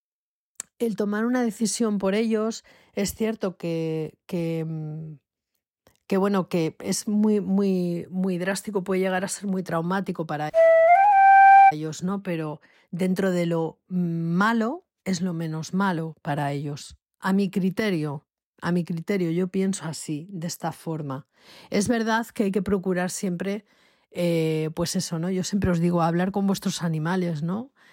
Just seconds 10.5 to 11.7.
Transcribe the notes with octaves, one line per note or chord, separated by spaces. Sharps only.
E5
F5
G5
G#5
G5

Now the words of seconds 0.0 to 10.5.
el tomar una decisión por ellos es cierto que, mm, que, bueno, que es muy, muy, muy drástico, puede llegar a ser muy traumático para